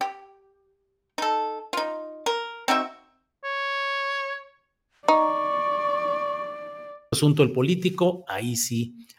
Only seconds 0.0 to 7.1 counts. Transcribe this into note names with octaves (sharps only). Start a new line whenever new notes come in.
G4
D#4 A4
D#4 F4
A#4
C4 D#4 F#4 E5
C#5
D#4 D5 C#6